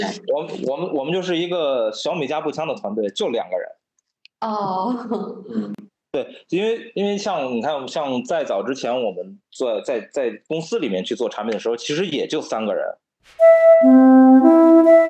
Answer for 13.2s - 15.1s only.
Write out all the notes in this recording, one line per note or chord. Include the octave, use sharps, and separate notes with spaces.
E5
C4
E4
E5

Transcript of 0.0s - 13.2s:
我我们我们就是一个小米加步枪的团队，就两个人。哦，嗯，对，因为因为像你看，像在早之前我们做在在公司里面去做产品的时候，其实也就三个人。